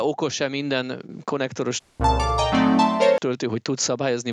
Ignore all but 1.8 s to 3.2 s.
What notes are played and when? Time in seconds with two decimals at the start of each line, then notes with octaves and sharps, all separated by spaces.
2.00 C2 A#2 C#3 A5
2.19 A4 F5 D6
2.38 D#5 G5 G#5 A#5
2.52 F#3 A3 C4 D#4 D5
2.79 E5 A5 C6
3.00 A#4 C5 C#5 A6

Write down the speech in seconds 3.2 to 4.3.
töltő, hogy tud szabályozni,